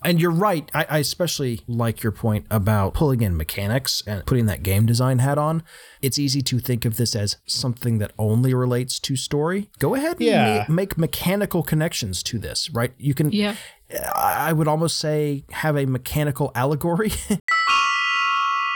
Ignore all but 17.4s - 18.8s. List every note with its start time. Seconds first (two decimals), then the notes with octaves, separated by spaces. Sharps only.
17.48 E6 B6
17.67 C#6 D6 F6 D#7 F7